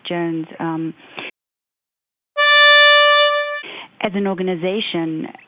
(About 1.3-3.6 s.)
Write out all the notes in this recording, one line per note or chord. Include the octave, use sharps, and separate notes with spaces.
D5